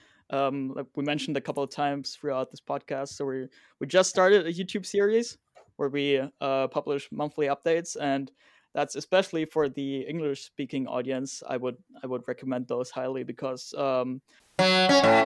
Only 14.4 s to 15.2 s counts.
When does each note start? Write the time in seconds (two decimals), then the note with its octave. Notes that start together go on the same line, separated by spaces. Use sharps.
14.59 F#3
14.89 C#4
15.03 A2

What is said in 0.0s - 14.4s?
um, like we mentioned a couple of times throughout this podcast, so we we just started a YouTube series where we uh, publish monthly updates, and that's especially for the English speaking audience. I would I would recommend those highly because um,